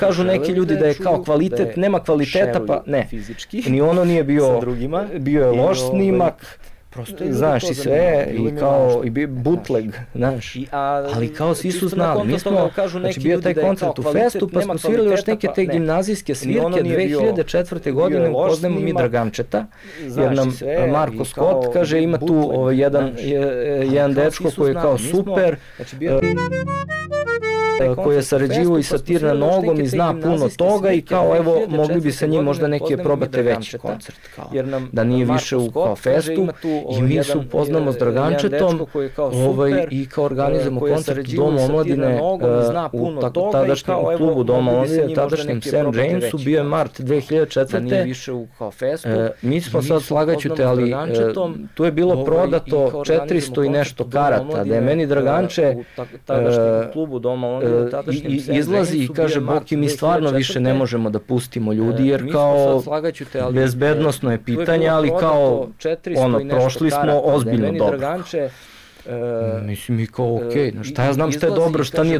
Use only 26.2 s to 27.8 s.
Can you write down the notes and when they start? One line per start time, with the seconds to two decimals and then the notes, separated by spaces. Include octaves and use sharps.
26.21 F#2 D3 F3 A4
26.36 B4
26.51 C5
26.66 C#5
26.89 D#5
27.12 D5
27.26 A#4
27.42 A4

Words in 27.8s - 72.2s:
koji je sarađivao i sa Tirna nogom i zna puno toga i kao evo mogli bi sa njim možda neki probate veći koncert, kao, da nije više u kao Festu i mi se upoznamo s Dragančetom budžetom koji je kao super, ovaj, i kao organizujemo koncert Doma omladine zna puno u tako, tadašnjem kao, klubu Doma omladine, tadašnjem Sam Jamesu, bio je mart 2004. Da nije više u kao festu. E, mi smo sad slagaćute, ali e, tu je bilo ovaj, prodato 400 i nešto karata, da je meni Draganče tadašnjem klubu Doma omladine, tadašnjem izlazi i kaže, Boki, mi stvarno više ne možemo da pustimo ljudi, jer kao bezbednostno je pitanje, ali kao ono, prošli smo ozbiljno dobro inače E, Mislim i kao okej, okay, znaš, šta ja znam šta je dobro, šta nije